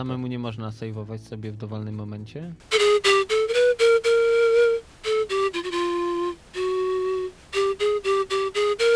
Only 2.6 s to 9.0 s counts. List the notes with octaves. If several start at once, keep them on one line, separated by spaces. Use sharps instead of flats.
A4
G#4
G4
A4
A#4
B4
A#4
A#4
A4
G4
F4
F#4
F4
F#4
G4
G#4
G4
G4
G#4
A#4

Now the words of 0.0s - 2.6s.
samemu nie można sejwować sobie w dowolnym momencie?